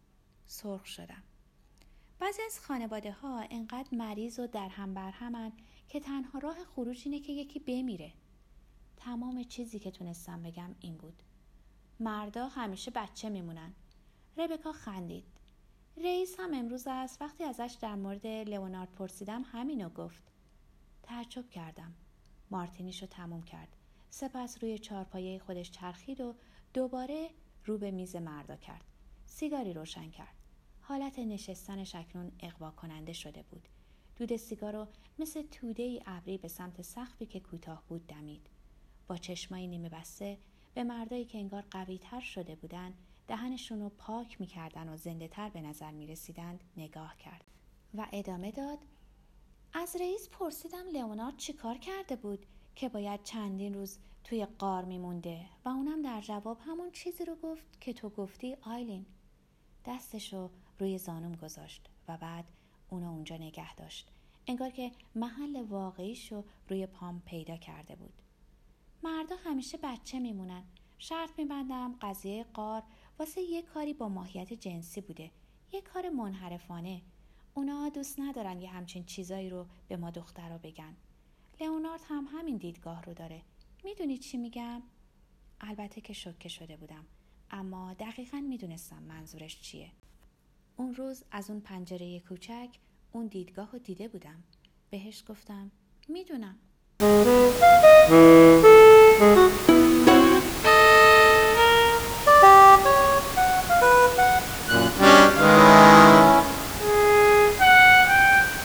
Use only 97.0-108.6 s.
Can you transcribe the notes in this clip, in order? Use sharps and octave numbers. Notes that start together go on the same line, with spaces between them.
G#3
B3
F5
D#5
E3
A4
G#3
F#4
B3 E4
C4 E4 F#4 C#5 F#5
A4 D#5
A#4
D5
G4
C#5
F#5
F5
B4
F#5
F#2 A#2 F#6
B2 G3 C#4 D4
D#3 G#3 B4 F5
C#4 E4
G#4
F#5
G5